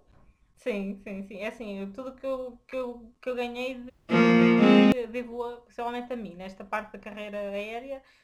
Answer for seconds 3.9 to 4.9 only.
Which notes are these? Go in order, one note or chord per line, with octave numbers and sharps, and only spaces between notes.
F3 A#3
G#3 C4